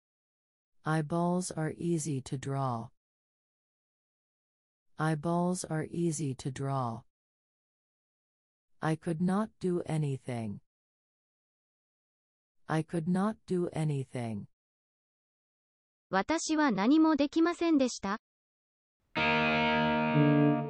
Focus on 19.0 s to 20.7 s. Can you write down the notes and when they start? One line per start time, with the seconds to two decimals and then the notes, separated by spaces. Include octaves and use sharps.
19.17 A#3 D#4
20.13 D3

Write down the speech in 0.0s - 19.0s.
Eyeballs are easy to draw. Eyeballs are easy to draw. I could not do anything. I could not do anything. 私は何もできませんでした。